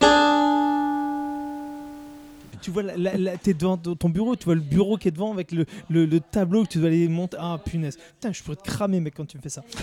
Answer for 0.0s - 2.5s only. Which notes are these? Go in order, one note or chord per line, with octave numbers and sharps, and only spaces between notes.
D4 G#4